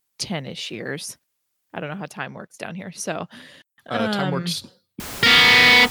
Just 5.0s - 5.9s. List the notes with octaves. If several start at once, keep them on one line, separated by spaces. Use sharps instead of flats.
B3 A#4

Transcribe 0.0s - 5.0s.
10 ish years. I don't know how time works down here. So, Uh, time um, works